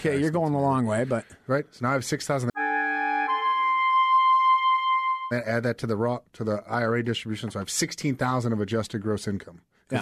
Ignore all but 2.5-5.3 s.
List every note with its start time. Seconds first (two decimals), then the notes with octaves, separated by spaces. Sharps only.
2.57 D4 A4 G5 G#5
3.28 C6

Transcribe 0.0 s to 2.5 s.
to Okay, you're going the long way, but right? So now I have six thousand.